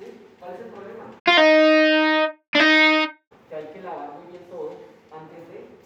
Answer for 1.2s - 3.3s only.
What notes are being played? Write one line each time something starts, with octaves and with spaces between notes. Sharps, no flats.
F4
D#4
D4
D#4